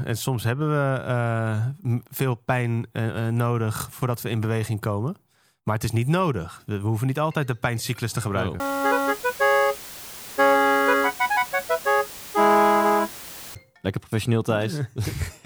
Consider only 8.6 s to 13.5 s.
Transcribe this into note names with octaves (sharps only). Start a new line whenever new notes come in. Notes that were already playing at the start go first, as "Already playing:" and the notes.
Already playing: C#4
G#4
B4
G#4
B4
G#4 C#5
C#4 G#4 C#5
B4
F#5 B5
F#5 B5
G#5
F#5 B5
C#5 F#5
B4 E5
G#4 C#5
G#3 E4 G#4
G#4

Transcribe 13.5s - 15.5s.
Oh, lekker professioneel Thijs.